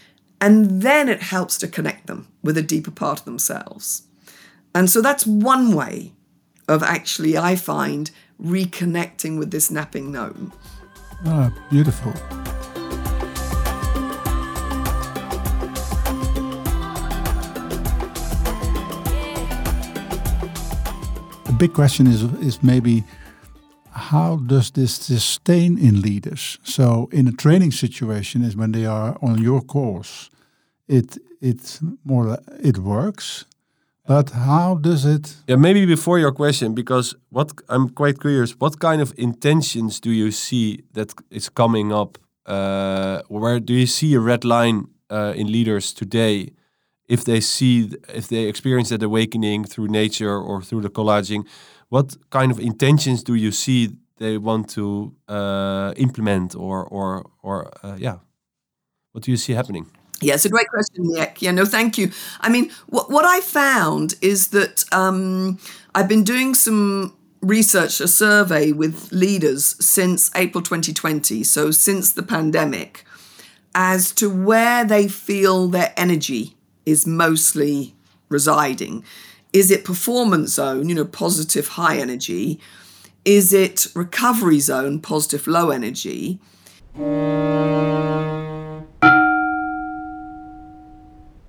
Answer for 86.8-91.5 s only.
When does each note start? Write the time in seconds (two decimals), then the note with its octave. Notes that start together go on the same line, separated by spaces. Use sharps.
86.99 D#3 D4
89.02 D#4 F#5 E6 F6 D7